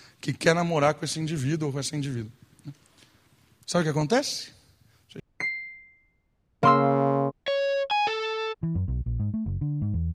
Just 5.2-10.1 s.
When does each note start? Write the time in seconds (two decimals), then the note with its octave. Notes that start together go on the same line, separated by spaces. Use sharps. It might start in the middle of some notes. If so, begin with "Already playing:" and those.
5.40 C7
6.63 C#3 A#3 C6 E6
7.48 C#5
7.91 G#5
8.07 A4
8.63 E3
8.75 F#2
8.88 B1
9.06 A#1
9.20 G#2
9.34 A3
9.46 F#1
9.61 D3
9.82 G#2
9.94 E2